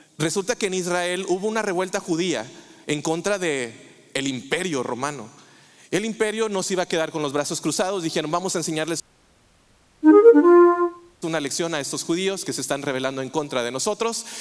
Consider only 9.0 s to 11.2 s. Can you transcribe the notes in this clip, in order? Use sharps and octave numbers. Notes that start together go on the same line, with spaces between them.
D#4
G#4
A#4
D4
F4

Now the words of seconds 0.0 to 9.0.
resulta que en Israel hubo una revuelta judía en contra de el imperio romano. El imperio no se iba a quedar con los brazos cruzados, dijeron vamos a enseñarles